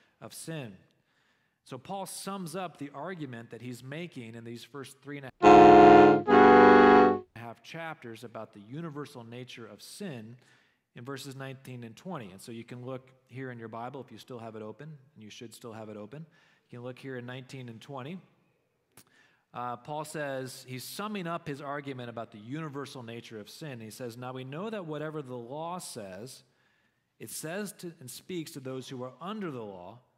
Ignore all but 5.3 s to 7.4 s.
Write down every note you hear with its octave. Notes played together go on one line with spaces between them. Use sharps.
G#2 D3 F4
G2 B3 F#4 G#4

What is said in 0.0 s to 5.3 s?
of sin. So, Paul sums up the argument that he's making in these first three and a